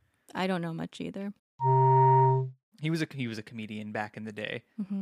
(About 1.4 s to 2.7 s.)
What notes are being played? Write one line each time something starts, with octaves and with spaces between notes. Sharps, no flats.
C3 A#5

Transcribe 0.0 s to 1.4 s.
I don't know much either.